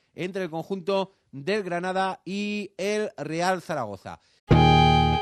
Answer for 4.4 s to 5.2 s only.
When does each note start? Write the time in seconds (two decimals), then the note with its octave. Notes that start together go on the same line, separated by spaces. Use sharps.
4.51 D#2 A#2 D#3 G#4 G5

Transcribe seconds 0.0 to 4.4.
entre el conjunto del Granada y el Real Zaragoza.